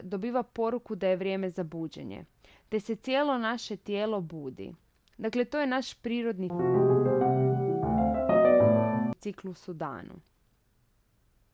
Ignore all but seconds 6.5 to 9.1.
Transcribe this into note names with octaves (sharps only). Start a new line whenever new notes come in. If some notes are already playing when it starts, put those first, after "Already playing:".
Already playing: F3
C3 F#4
G#3 G4
B2 G#4
G3 C5
C3 F#5
G3
G3
E3
D2
C4 F5
C4 E5
F#3 D#5
B3 D5
A2
A3
B2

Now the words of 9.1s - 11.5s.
ciklus u danu.